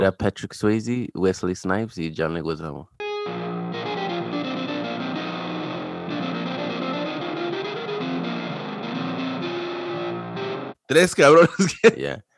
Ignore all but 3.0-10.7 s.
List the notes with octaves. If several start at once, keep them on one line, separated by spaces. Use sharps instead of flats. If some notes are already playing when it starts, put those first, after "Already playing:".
Already playing: G#4
A#2 F3
A#2 F3 A#4
G#4
G4
F4
A#2 F3
D4
C4
C4
A#2 F3 D4
A#3
C4
A#2 F3 D#4
C3 F3
A#2 F3 D4
C4
A#3
C4
C3 F3 D4
A#3
C4
D4
C3 D#3 D#4
F4
F4
C3 D#3 G4
G#4
A#4
G#4
C3 F3 C4
A#3
C3 D#3
A#3
A#2 F3 C4
C4
C3 D#3 F4
A#2 F3
C3 D#3 G4